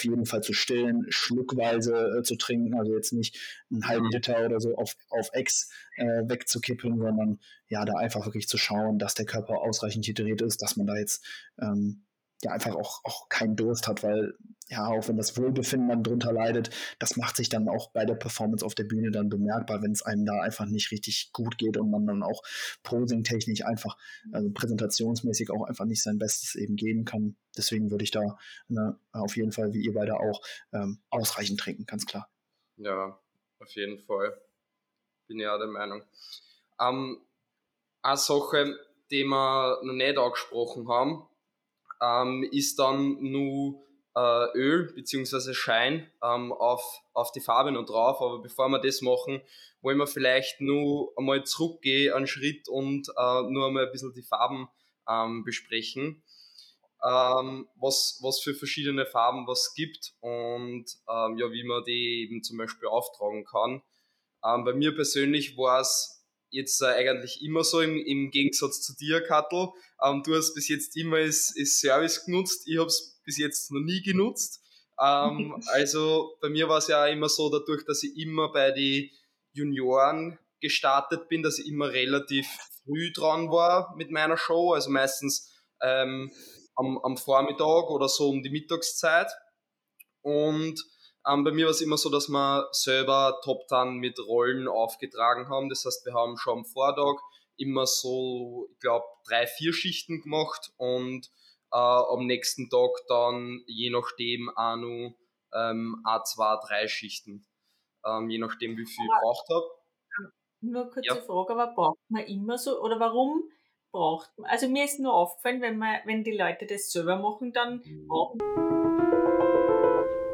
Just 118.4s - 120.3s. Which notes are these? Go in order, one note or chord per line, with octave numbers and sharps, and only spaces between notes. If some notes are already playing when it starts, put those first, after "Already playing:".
Already playing: G#4
E4
E4
E4
F4
B4
C5
C5
B4
A4
B4
C5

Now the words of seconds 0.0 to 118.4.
jeden Fall zu stillen, schluckweise äh, zu trinken, also jetzt nicht einen halben mhm. Liter oder so auf, auf Ex äh, wegzukippen, sondern ja, da einfach wirklich zu schauen, dass der Körper ausreichend hydriert ist, dass man da jetzt ähm, ja einfach auch, auch keinen Durst hat, weil ja, auch wenn das Wohlbefinden dann drunter leidet, das macht sich dann auch bei der Performance auf der Bühne dann bemerkbar, wenn es einem da einfach nicht richtig gut geht und man dann auch posing-technisch einfach, also präsentationsmäßig auch einfach nicht sein Bestes eben geben kann. Deswegen würde ich da ne, auf jeden Fall, wie ihr beide auch, ähm, ausreichend trinken, ganz klar. Ja, auf jeden Fall. Bin ja der Meinung. Ähm, eine Sache, die wir noch nicht angesprochen haben, ähm, ist dann nur äh, Öl bzw. Schein ähm, auf, auf die Farbe noch drauf. Aber bevor wir das machen, wollen wir vielleicht nur einmal zurückgehen, einen Schritt und äh, nur einmal ein bisschen die Farben ähm, besprechen. Ähm, was, was für verschiedene Farben was gibt und ähm, ja, wie man die eben zum Beispiel auftragen kann. Ähm, bei mir persönlich war es jetzt äh, eigentlich immer so im, im Gegensatz zu dir, Kattel. Ähm, du hast bis jetzt immer das, das Service genutzt, ich habe es bis jetzt noch nie genutzt. Ähm, also bei mir war es ja immer so, dadurch, dass ich immer bei den Junioren gestartet bin, dass ich immer relativ früh dran war mit meiner Show, also meistens ähm, am, am Vormittag oder so um die Mittagszeit. Und ähm, bei mir war es immer so, dass wir selber Top Ten mit Rollen aufgetragen haben. Das heißt, wir haben schon am Vortag immer so, ich glaube, drei, vier Schichten gemacht und äh, am nächsten Tag dann je nachdem auch noch ähm, A2, drei Schichten. Ähm, je nachdem, wie viel ich gebraucht habe. Nur kurze ja. Frage, aber braucht man immer so, oder warum braucht man, also mir ist nur aufgefallen, wenn man, wenn die Leute das selber machen, dann mhm. brauchen